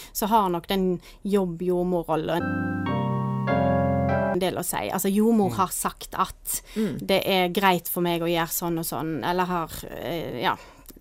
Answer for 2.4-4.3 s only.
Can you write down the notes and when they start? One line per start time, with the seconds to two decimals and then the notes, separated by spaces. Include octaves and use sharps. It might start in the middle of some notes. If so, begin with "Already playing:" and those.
Already playing: G2 F3 C4 E6 G6
2.86 C3 G3 A#3 A#5 C#6
3.47 F2 C3 G3 C#4 C#5 F5
4.09 G3 C#4 E5 G5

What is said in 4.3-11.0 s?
en del å si. Altså jordmor mm. har sagt at mm. det er greit for meg å gjøre sånn og sånn, eller har eh, Ja.